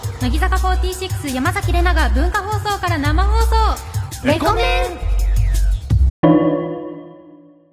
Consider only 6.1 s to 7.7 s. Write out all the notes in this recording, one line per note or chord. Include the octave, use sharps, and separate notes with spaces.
E3 D4 D#4 F4 B4 C#5